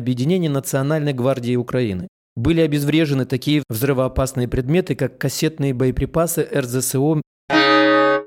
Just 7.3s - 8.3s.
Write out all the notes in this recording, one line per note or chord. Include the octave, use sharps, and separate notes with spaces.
C#3 D#4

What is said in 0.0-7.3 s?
объединение Национальной гвардии Украины. Были обезврежены такие взрывоопасные предметы, как кассетные боеприпасы РЗСО